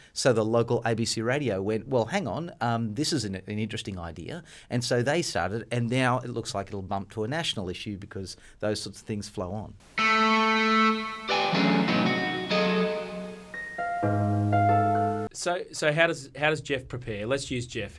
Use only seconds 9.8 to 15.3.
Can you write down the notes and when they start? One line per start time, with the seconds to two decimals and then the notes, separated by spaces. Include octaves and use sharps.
9.99 A3
11.29 G4 B4 D5 G5 G#5
11.52 E3 F#3 A3 C#4 D4 G#4
11.88 A2 C3 F#3 B3 D#4
12.06 F#4
12.50 F#3 G#4 A4 D#5
13.54 A#6
13.78 F5
14.03 G#2
14.52 F5
14.69 A4
14.95 F#6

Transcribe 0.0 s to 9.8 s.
So the local ABC radio went, well, hang on, um, this is an, an interesting idea, and so they started, and now it looks like it'll bump to a national issue because those sorts of things flow on.